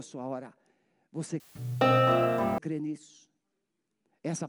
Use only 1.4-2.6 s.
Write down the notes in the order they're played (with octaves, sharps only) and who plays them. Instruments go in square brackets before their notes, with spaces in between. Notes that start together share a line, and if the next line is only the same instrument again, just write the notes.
[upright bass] B2 D3
[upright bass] B2 D3 [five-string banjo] C4 [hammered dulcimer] D#5
[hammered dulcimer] A#2 E5 [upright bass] F3 F4
[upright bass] F#1 A2 [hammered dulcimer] G3